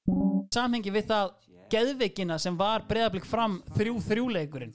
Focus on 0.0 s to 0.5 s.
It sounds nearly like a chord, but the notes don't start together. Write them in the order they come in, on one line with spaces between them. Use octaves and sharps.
F#3 C4 C#4 G3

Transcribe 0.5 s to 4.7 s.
samhengi við það geðveikina sem var breyðablik fram þrjú þrjúleikurinn